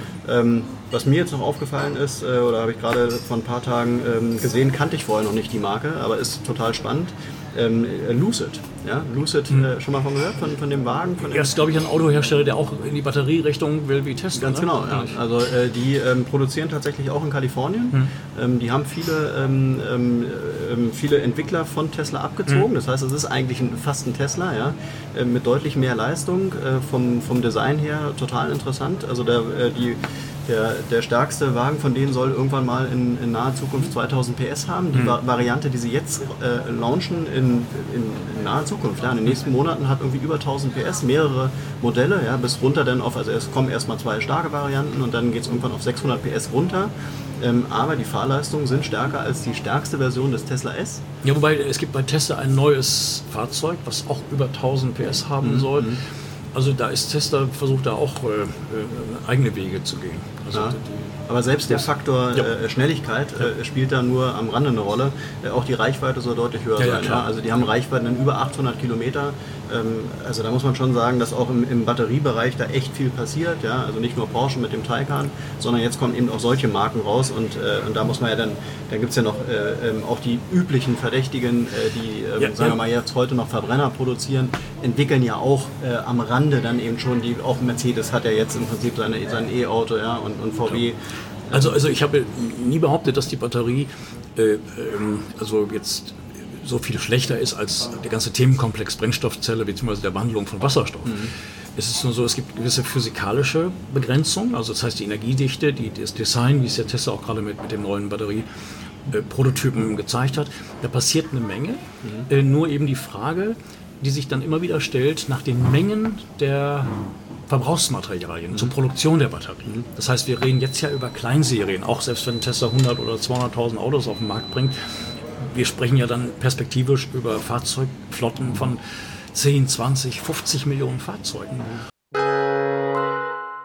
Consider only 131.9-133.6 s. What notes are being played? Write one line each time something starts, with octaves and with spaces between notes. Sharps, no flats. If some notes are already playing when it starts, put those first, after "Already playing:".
C#3 G#4 A#4 B4 G#5 E6 F#6 G6
C6 E6 F#6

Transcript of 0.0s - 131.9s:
Ähm, was mir jetzt noch aufgefallen ist, äh, oder habe ich gerade vor ein paar Tagen ähm, gesehen, kannte ich vorher noch nicht die Marke, aber ist total spannend. Ähm, Lucid. Ja? Lucid, mhm. äh, schon mal von gehört, von, von dem Wagen? Von ja, ist, glaube ich, ein Autohersteller, der auch in die Batterierichtung will wie Tesla. Ganz ne? genau, ja. Also äh, die ähm, produzieren tatsächlich auch in Kalifornien. Mhm. Ähm, die haben viele, ähm, ähm, ähm, viele Entwickler von Tesla abgezogen. Mhm. Das heißt, es ist eigentlich ein, fast ein Tesla, ja? Äh, mit deutlich mehr Leistung. Äh, vom, vom Design her total interessant. Also der, äh, die Der, der stärkste Wagen von denen soll irgendwann mal in, in naher Zukunft 2000 PS haben. Die Va Variante, die sie jetzt äh, launchen in, in, in naher Zukunft, ja, in den nächsten Monaten hat irgendwie über 1000 PS, mehrere Modelle, ja, bis runter dann auf, also es kommen erstmal zwei starke Varianten und dann geht es irgendwann auf 600 PS runter. Ähm, aber die Fahrleistungen sind stärker als die stärkste Version des Tesla S. Ja, wobei es gibt bei Tesla ein neues Fahrzeug, was auch über 1000 PS haben Mhm. soll. Also da ist Tesla versucht da auch äh, äh, eigene Wege zu gehen. Also Ja. die, Aber selbst der Faktor äh, Schnelligkeit äh, spielt da nur am Rande eine Rolle. Äh, auch die Reichweite soll deutlich höher sein. klar. Also die haben Reichweiten in über 800 Kilometer. Ähm, also da muss man schon sagen, dass auch im, im Batteriebereich da echt viel passiert. Ja? Also nicht nur Porsche mit dem Taycan, sondern jetzt kommen eben auch solche Marken raus. Und, äh, und da muss man ja dann, da gibt es ja noch äh, ähm, auch die üblichen Verdächtigen, äh, die, ähm, sagen wir mal, jetzt heute noch Verbrenner produzieren, entwickeln ja auch am Rande dann eben schon die, auch Mercedes hat ja jetzt im Prinzip seine, sein E-Auto ja, und, und VW. Also, also ich habe nie behauptet, dass die Batterie äh, ähm, also jetzt so viel schlechter ist als der ganze Themenkomplex Brennstoffzelle bzw. der Wandlung von Wasserstoff. Es ist nur so, es gibt gewisse physikalische Begrenzungen, also das heißt die Energiedichte, die, das Design, wie es der Tesla auch gerade mit, mit dem neuen Batterie äh, gezeigt hat, da passiert eine Menge. Äh, nur eben die Frage, die sich dann immer wieder stellt, nach den Mengen der Verbrauchsmaterialien zur Produktion der Batterie. Das heißt, wir reden jetzt ja über Kleinserien, auch selbst wenn Tesla 100 oder 200.000 Autos auf den Markt bringt. Wir sprechen ja dann perspektivisch über Fahrzeugflotten von 10, 20, 50 Millionen Fahrzeugen.